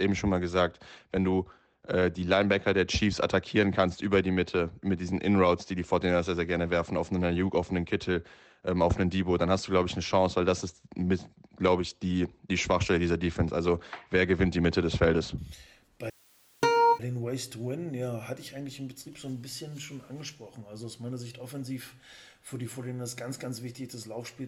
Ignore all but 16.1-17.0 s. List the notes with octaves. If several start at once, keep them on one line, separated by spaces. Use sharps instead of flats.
A#4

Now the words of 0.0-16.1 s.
eben schon mal gesagt, wenn du äh, die Linebacker der Chiefs attackieren kannst über die Mitte mit diesen Inroads, die die 49ers sehr, sehr gerne werfen, auf einen Ayuk, auf einen Kittel, ähm, auf einen Debo, dann hast du, glaube ich, eine Chance, weil das ist, glaube ich, die, die Schwachstelle dieser Defense. Also wer gewinnt die Mitte des Feldes? Bei